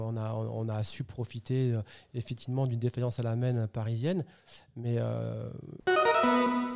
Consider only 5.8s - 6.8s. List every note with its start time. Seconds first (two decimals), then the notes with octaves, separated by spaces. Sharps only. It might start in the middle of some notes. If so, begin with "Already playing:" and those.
5.87 F#4
5.96 D#5
6.05 A#4
6.14 E5
6.24 B3